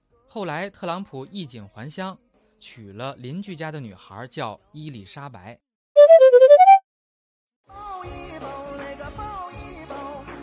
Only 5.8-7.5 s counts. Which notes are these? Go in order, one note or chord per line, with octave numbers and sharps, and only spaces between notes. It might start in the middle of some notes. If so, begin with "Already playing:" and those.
D5
E5
C5
B4
C5
D5
F#5
G5